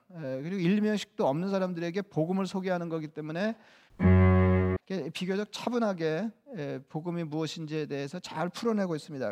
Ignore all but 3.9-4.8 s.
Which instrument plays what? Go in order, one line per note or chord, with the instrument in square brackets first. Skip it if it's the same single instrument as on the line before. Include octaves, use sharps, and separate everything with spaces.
[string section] F#2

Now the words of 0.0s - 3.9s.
그리고 일명식도 없는 사람들에게 복음을 소개하는 거기 때문에